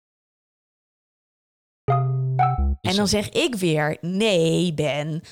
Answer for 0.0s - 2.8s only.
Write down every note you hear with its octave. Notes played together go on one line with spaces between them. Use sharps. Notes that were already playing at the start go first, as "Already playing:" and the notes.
C3 G#4 F5 D#6
F#5 G5 E6
C#2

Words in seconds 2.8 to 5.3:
Ja, en dan zeg ik weer nee, Ben.